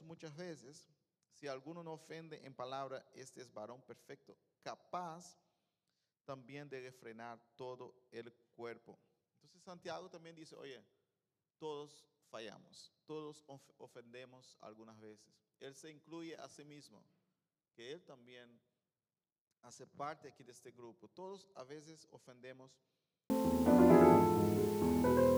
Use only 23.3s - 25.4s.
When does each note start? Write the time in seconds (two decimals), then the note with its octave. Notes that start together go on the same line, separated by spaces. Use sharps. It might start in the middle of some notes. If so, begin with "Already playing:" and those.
Already playing: A3 C4
23.44 E2
23.66 F2 B3 D4
23.78 D4 F4
23.89 E3 E4 G#4
24.01 F4 A4
24.12 G#2
24.36 G#2
24.58 G#3
24.81 E2
25.04 B2 B4
25.17 C5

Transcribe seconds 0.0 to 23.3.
muchas veces. Si alguno no ofende en palabra, este es varón perfecto, capaz también de refrenar todo el cuerpo. Entonces Santiago también dice, oye, todos fallamos, todos ofendemos algunas veces. Él se incluye a sí mismo, que él también hace parte aquí de este grupo. Todos a veces ofendemos